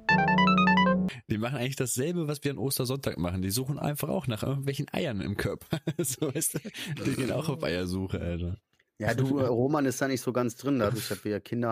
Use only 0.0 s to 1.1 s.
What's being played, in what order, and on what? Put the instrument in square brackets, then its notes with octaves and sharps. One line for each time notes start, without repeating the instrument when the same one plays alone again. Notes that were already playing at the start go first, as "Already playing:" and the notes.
Already playing: [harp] A3
[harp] E2 D#3 F#3 [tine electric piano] A5
[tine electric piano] G5
A5
B5
E6
D#6
A5
B5
C5